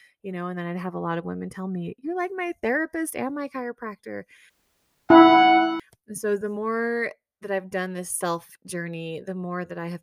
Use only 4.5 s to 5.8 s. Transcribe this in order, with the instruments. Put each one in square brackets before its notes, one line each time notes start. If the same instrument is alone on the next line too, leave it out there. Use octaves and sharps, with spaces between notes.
[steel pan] E4 [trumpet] F#5